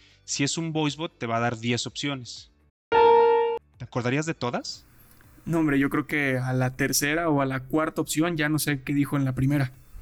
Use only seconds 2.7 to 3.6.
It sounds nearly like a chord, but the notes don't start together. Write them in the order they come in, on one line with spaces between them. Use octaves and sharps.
A#4 A5 A#5